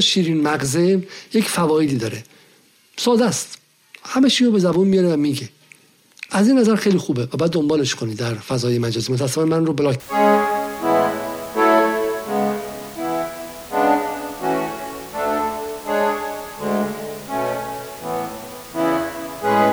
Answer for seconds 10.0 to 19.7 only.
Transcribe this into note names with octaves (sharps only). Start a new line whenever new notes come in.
G#3 C#4 G#4 C#5
A2 E3 G#3 B3 E4
F#3 A3 E4 A4 C#5
C#3 G#3 B3
E3 B3 E4
C#3 G#3 B3 D4
E3 A3 C#4 F#4
D2 D3 A3 D4 A4
G#3 D4 G#4 C#5
D2 D3 G#3
B2 A3 C#4
A2 E3 B3
E2 C#3 E3 B3 E4
A2 G#3 C#4 G#4 B4